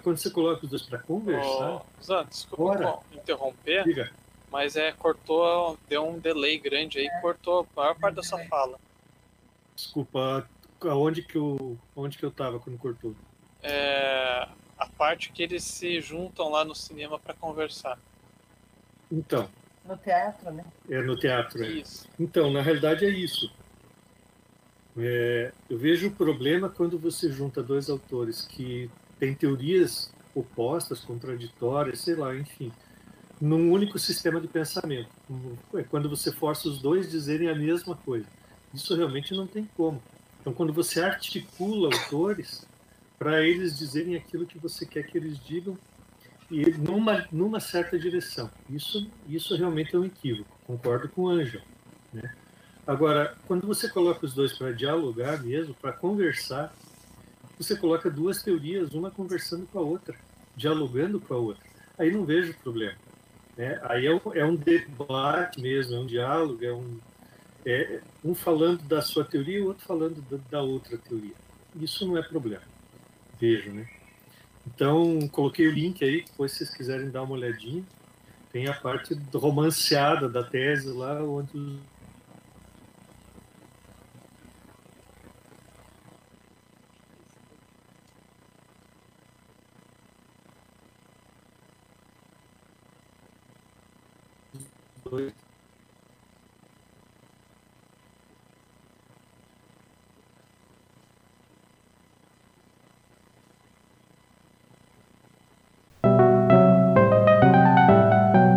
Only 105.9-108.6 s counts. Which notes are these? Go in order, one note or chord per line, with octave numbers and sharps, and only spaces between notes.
B2 G3 E5
F#4
C3 F#3 E5
A2 G3 C5
D#5
D#5
C3 F#3 F#5
G5
A5
F#5
A2 G3 E5
F#5
B2 F#3 G5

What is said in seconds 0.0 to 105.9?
quando você coloca os dois para conversar. Oh, Zan, desculpa interromper, Diga. mas é, cortou, deu um delay grande aí, cortou a maior parte da sua fala. Desculpa, aonde que eu, onde que eu estava quando cortou? É, a parte que eles se juntam lá no cinema para conversar. Então. No teatro, né? É no teatro. É. Isso. Então, na realidade é isso. É, eu vejo o problema quando você junta dois autores que têm teorias opostas, contraditórias, sei lá, enfim, num único sistema de pensamento. É quando você força os dois dizerem a mesma coisa. Isso realmente não tem como. Então, quando você articula autores para eles dizerem aquilo que você quer que eles digam e numa, numa certa direção, isso, isso realmente é um equívoco. Concordo com o Ângelo. Né? Agora, quando você coloca os dois para dialogar mesmo, para conversar, você coloca duas teorias, uma conversando com a outra, dialogando com a outra. Aí não vejo problema. Né? Aí é um, é um debate mesmo, é um diálogo, é um, é um falando da sua teoria e o outro falando da, da outra teoria. Isso não é problema. Vejo, né? Então, coloquei o link aí, depois se vocês quiserem dar uma olhadinha. Tem a parte romanceada da tese lá, onde dois.